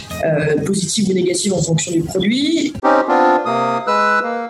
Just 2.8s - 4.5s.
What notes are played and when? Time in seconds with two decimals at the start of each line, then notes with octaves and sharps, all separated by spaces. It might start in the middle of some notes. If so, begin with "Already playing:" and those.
2.84 C4 C#4 D#4 G4
3.08 B3 C4 D4 F4
3.46 C3 A#3 D#6
3.87 G#3 B4 E6 F#6
4.23 A#3